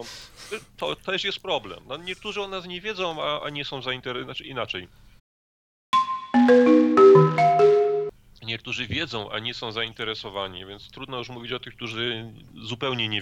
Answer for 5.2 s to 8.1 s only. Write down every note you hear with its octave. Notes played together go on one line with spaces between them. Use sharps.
C6
B3
B4
D#4
G4
D#3
F5
G#4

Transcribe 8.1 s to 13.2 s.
Niektórzy wiedzą, a nie są zainteresowani, więc trudno już mówić o tych, którzy zupełnie nie